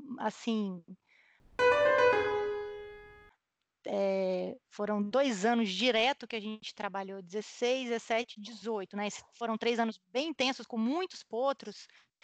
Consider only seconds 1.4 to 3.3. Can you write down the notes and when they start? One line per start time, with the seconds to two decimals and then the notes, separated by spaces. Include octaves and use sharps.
1.59 B4
1.72 D5
1.85 C5
1.98 B4
2.13 G#4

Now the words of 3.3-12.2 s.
é, foram dois anos direto que a gente trabalhou, 16, 17, 18, né? Foram três anos bem intensos, com muitos potros,